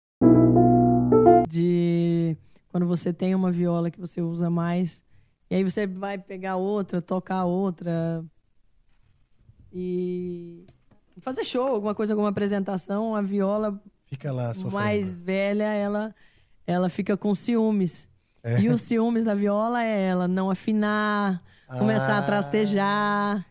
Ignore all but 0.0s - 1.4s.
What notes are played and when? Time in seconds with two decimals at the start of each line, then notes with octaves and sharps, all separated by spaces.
0.21 B1 B2 B3 E4
0.34 E4
0.56 F4
1.12 A4
1.26 F4